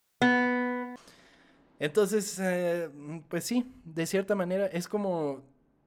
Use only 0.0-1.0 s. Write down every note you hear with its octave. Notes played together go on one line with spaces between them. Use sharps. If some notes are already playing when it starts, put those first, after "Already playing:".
B3